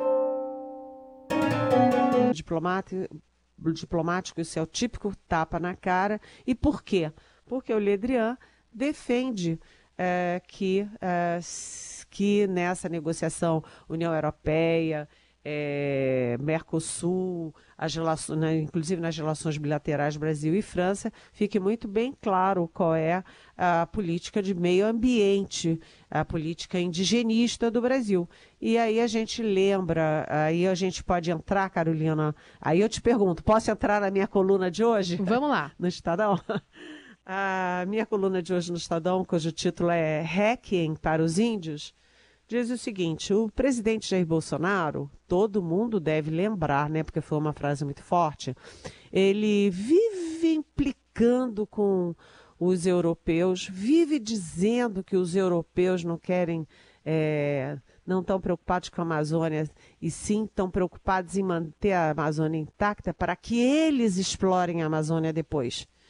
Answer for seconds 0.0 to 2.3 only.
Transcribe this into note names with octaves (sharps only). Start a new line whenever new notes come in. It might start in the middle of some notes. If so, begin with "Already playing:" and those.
Already playing: C4 D4
C#4 D#4
C#4
C4 D4
B3 C#4
B3 C#4
A3 B3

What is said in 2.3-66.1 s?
diplomático, diplomático isso é o típico tapa na cara. E por quê? Porque o Ledrian defende é, que, é, que nessa negociação União Europeia, é, Mercosul, as relações, né, inclusive nas relações bilaterais Brasil e França, fique muito bem claro qual é a política de meio ambiente, a política indigenista do Brasil. E aí a gente lembra, aí a gente pode entrar, Carolina, aí eu te pergunto, posso entrar na minha coluna de hoje? Vamos lá. No Estadão? A minha coluna de hoje no Estadão, cujo título é Hacking para os Índios, diz o seguinte: o presidente Jair Bolsonaro, todo mundo deve lembrar, né, porque foi uma frase muito forte, ele vive implicando com os europeus, vive dizendo que os europeus não querem. É, não estão preocupados com a Amazônia e sim estão preocupados em manter a Amazônia intacta para que eles explorem a Amazônia depois.